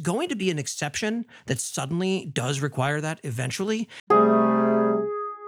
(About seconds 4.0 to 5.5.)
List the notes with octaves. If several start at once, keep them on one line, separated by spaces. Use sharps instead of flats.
C3 G3 A3 G#4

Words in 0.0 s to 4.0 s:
going to be an exception that suddenly does require that eventually.